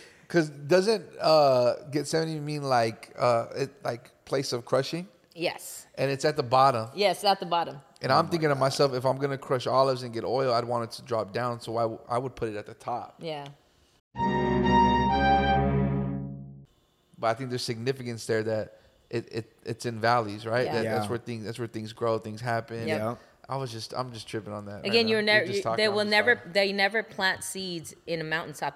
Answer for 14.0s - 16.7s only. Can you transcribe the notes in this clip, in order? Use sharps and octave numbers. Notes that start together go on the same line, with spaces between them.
C#2 B2 G3 A#5
A#5
C#2 C#3 G3 G5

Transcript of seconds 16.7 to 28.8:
but I think there's significance there that it, it it's in valleys right Yeah. that, that's where things that's where things grow things happen Yep. Yeah. I was just I'm just tripping on that Again, now. you're never. just talking, They will never. like- They never plant seeds in a mountaintop.